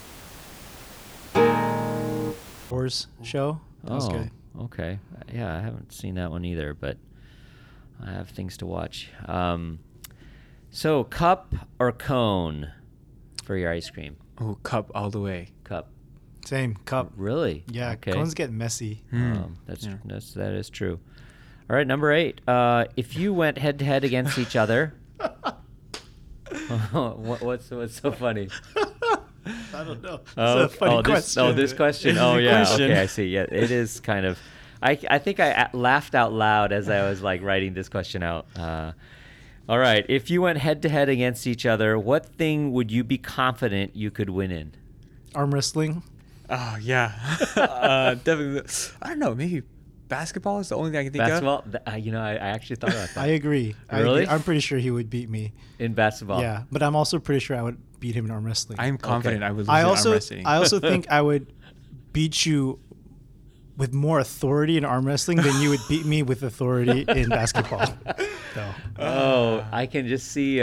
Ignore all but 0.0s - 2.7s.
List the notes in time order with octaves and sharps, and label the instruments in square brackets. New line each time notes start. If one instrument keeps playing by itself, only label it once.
[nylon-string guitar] A#2 D#3 G#3 D#4 A4 A#4